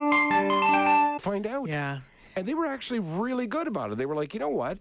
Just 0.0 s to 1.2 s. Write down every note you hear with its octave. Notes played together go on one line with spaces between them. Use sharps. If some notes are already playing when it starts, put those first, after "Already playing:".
Already playing: D4
C6
G3 A5
C6
A5
D4 G5
A5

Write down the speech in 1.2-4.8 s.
find out. Yeah. And they were actually really good about it. They were like, you know what?